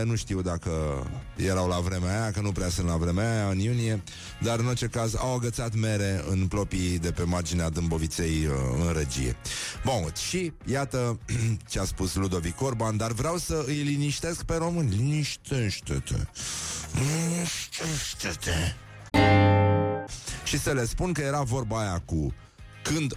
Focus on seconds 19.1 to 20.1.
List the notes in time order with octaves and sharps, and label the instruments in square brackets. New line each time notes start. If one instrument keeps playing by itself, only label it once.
[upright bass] G2 E3 [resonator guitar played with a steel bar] G#3 C4 D4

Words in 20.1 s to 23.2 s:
Și să le spun că era vorba aia cu când